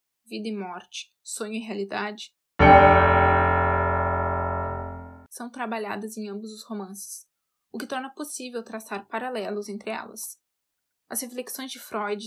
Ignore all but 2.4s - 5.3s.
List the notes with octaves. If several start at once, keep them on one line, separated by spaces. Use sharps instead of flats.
F1 D4 G5 C#7